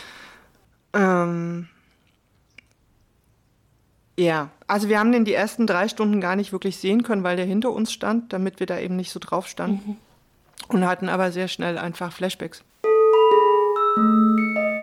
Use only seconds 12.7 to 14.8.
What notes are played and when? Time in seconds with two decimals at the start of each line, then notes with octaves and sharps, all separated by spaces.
12.84 A4
13.13 B5
13.31 G#4
13.76 E6
13.97 A3
14.38 C#7
14.56 D#5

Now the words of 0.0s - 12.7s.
ähm, ja, also wir haben den die ersten drei Stunden gar nicht wirklich sehen können, weil der hinter uns stand, damit wir da eben nicht so drauf standen. Mhm. Und hatten aber sehr schnell einfach Flashbacks.